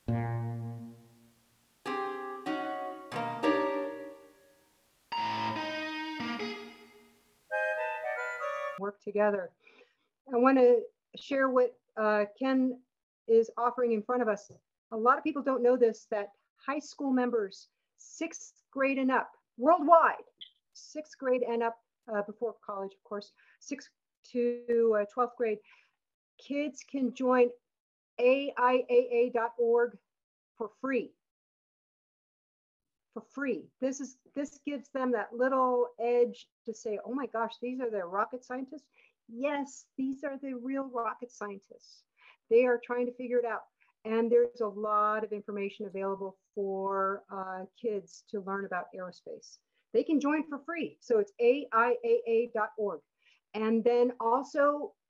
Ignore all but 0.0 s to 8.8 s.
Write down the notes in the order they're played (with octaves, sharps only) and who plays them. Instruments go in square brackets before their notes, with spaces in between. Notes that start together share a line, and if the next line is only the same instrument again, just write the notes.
[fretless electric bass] A#2
[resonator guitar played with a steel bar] C4 G4 G#4
C#4 D#4 F#4
B2 G#3 A#3
D4 D#4 G4 A#4 C#5 D5
[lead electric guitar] A2 A#5
D#4
A#3
G#4
[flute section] C5 D#5 G#5 G6
B4 D#5 A5
D5 D#5 F#5
B4 F6
C#5 D5 C#6 D#6